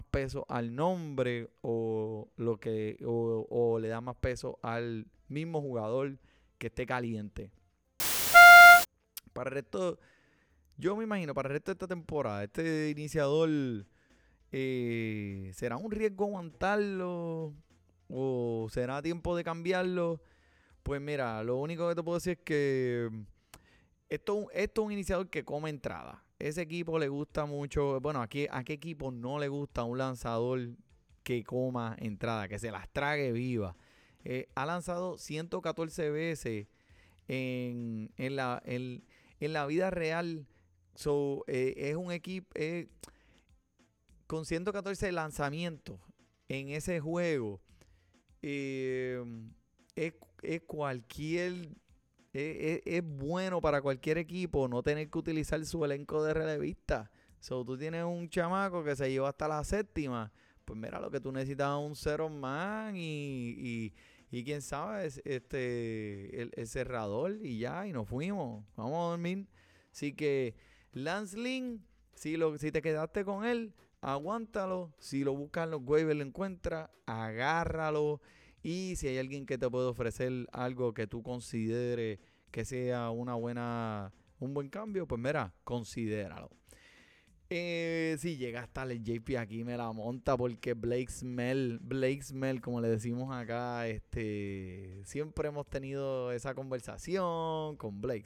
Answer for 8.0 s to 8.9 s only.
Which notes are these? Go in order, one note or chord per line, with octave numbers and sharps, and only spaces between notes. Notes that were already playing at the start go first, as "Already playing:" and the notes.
F5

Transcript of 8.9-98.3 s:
Para el resto, yo me imagino, para el resto de esta temporada, este iniciador eh, será un riesgo aguantarlo o será tiempo de cambiarlo. Pues mira, lo único que te puedo decir es que esto, esto es un iniciador que come entrada. Ese equipo le gusta mucho. Bueno, aquí, ¿a qué equipo no le gusta un lanzador que coma entrada, que se las trague viva? Eh, ha lanzado 114 veces en, la, en, la vida real. So, eh, es un equipo eh, con 114 lanzamientos en ese juego. Eh, es, cualquier. Es, bueno para cualquier equipo no tener que utilizar su elenco de relevista. So, tú tienes un chamaco que se lleva hasta la séptima. Pues mira, lo que tú necesitas es un cero man y y quién sabe, este, el, cerrador y ya, y nos fuimos. Vamos a dormir. Así que, Lance Lynn, si, lo, si te quedaste con él, aguántalo. Si lo buscas en los waivers, lo encuentras, agárralo. Y si hay alguien que te puede ofrecer algo que tú consideres que sea una buena, un buen cambio, pues mira, considéralo. Eh, si llega hasta el JP aquí me la monta porque Blake Smell, Blake Smell, como le decimos acá, este, siempre hemos tenido esa conversación con Blake